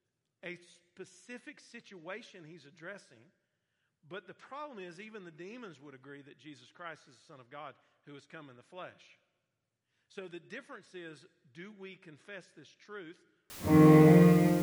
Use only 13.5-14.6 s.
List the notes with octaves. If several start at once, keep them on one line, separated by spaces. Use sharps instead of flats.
F2 D#3
F3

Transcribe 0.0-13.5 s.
a specific situation he's addressing. But the problem is, even the demons would agree that Jesus Christ is the Son of God who has come in the flesh. So the difference is do we confess this truth